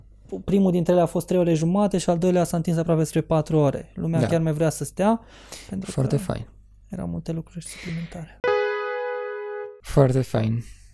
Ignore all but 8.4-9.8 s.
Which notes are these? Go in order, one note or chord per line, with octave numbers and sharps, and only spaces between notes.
G#4 B4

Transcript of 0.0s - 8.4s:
primul dintre ele a fost trei ore jumate și al doilea s-a întins aproape spre patru ore. Lumea Da. chiar mai vrea să stea. Pentru Foarte că fain. erau multe lucruri suplimentare.